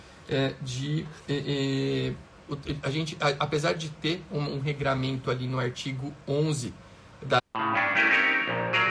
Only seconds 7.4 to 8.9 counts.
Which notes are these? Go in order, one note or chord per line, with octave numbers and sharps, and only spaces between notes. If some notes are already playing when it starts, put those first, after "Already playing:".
A2 C#3
G2 C#4 D4
A3 C#4 E4 G4 A#4 D#5
C4 C#4 D#4 G4 A#4 C#5
A#1 A#2
F#3 G#4 A#4 D5 F5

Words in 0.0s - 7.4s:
uh, de. Uh, a gente, apesar de ter um, um, regramento ali no artigo 11 da